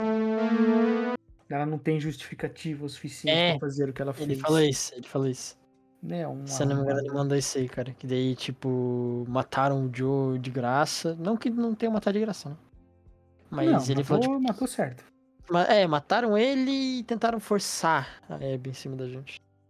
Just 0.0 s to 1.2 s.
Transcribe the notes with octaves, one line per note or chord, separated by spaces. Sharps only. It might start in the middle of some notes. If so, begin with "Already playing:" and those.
Already playing: A3
A#3
B3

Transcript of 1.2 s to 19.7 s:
Ela não tem justificativa o suficiente É, pra fazer o que ela fez. Ele falou isso, ele falou isso. Né, um Se eu não me engano, ele mandou isso aí, cara. Que daí, tipo, mataram o Joe de graça. Não que não tenha matado de graça, né? Mas Não, ele matou, falou, tipo, matou certo. é, mataram ele e tentaram forçar a Abby em cima da gente.